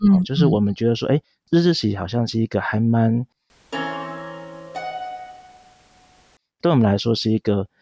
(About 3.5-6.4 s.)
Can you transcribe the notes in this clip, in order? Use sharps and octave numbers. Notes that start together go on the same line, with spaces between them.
E3 C4 C#4 A#4
D#5 F#5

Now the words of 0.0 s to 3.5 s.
嗯，就是我们觉得说，哎，日治时期好像是一个还蛮，